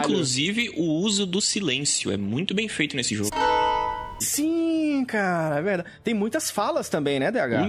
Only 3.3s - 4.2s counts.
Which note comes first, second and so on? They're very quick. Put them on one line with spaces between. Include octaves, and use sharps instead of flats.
D#4 A4 B4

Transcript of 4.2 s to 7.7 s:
Sim, cara, é verdade. Tem muitas falas também, né, DH?